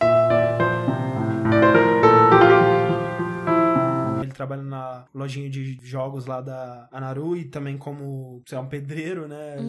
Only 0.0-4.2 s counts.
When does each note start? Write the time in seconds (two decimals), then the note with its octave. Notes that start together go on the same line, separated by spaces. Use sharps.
0.01 A#2 E5
0.30 A#2 D5
0.59 F3 C5
0.88 C3
1.16 A2
1.45 A2
1.52 D5
1.62 C5
1.74 F3 A#4
2.03 A#2 A4
2.32 F3 G4
2.41 F4
2.50 G4
2.61 F3
2.89 F3
3.19 F3
3.47 F3 E4
3.76 C3
4.04 A2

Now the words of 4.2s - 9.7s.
Ele trabalha na lojinha de jogos lá da Anaru e também como, sei lá, um pedreiro, né?